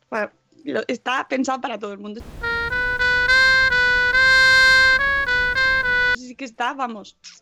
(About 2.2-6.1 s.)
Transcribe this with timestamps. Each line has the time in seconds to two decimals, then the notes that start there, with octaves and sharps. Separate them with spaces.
2.43 A#4
2.70 B4
2.99 B4
3.28 C5
3.70 B4
4.13 C5
4.99 C#5
5.26 B4
5.55 C5
5.83 B4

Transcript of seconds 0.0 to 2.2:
Bueno, está pensado para todo el mundo.